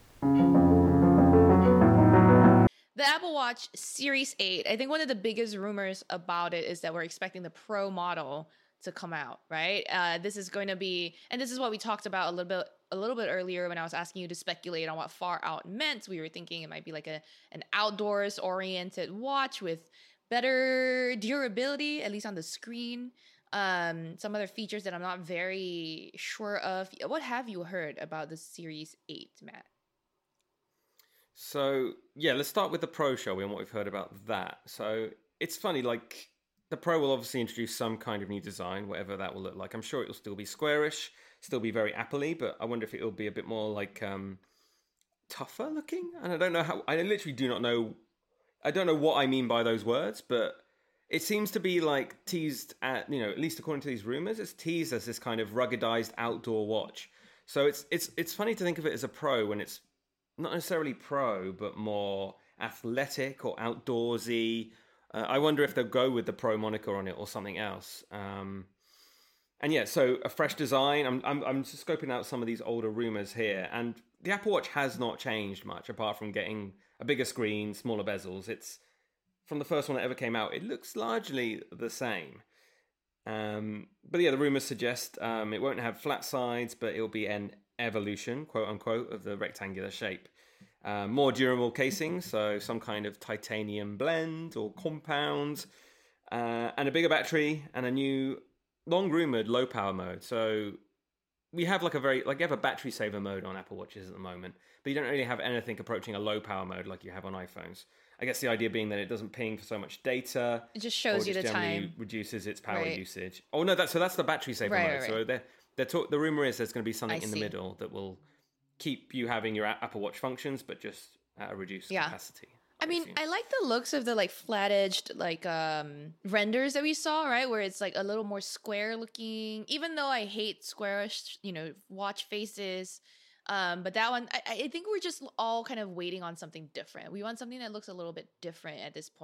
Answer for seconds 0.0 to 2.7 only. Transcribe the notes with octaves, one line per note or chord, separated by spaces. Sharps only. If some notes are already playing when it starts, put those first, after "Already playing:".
C#3
F3
F2
A3
C#3
F3
F2
A3
F#3
B3
A2
D#4
F#3
B3
A2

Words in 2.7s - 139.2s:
The Apple Watch Series 8, I think one of the biggest rumors about it is that we're expecting the Pro model to come out, right? Uh, this is going to be, and this is what we talked about a little bit a little bit earlier when I was asking you to speculate on what far out meant. We were thinking it might be like a an outdoors oriented watch with better durability, at least on the screen. Um, some other features that I'm not very sure of. What have you heard about the Series 8, Matt? So, yeah, let's start with the Pro, shall we, and what we've heard about that. So, it's funny, like, the Pro will obviously introduce some kind of new design, whatever that will look like. I'm sure it will still be squarish still be very appley, but I wonder if it'll be a bit more like um, tougher looking. And I don't know how. I literally do not know. I don't know what I mean by those words, but it seems to be like teased at you know at least according to these rumors, it's teased as this kind of ruggedized outdoor watch. So it's it's it's funny to think of it as a pro when it's not necessarily pro, but more athletic or outdoorsy. Uh, I wonder if they'll go with the pro moniker on it or something else. Um, and yeah, so a fresh design. I'm, I'm I'm just scoping out some of these older rumors here, and the Apple Watch has not changed much apart from getting a bigger screen, smaller bezels. It's from the first one that ever came out. It looks largely the same. Um, but yeah, the rumors suggest um, it won't have flat sides, but it'll be an evolution, quote unquote, of the rectangular shape. Uh, more durable casing, so some kind of titanium blend or compound, uh, and a bigger battery and a new long rumored low power mode. So we have like a very like you have a battery saver mode on Apple Watches at the moment, but you don't really have anything approaching a low power mode like you have on iPhones. I guess the idea being that it doesn't ping for so much data. It just shows you the time. Reduces its power right. usage. Oh no, that so that's the battery saver right, mode. Right, so they're, they're talk, the rumor is there's going to be something I in see. the middle that will keep you having your Apple Watch functions, but just at a reduced yeah. capacity. I mean, I like the looks of the like flat edged like um renders that we saw, right? Where it's like a little more square looking. Even though I hate squarish, you know, watch faces. Um, but that one, I, I think we're just all kind of waiting on something different. We want something that looks a little bit different at this point.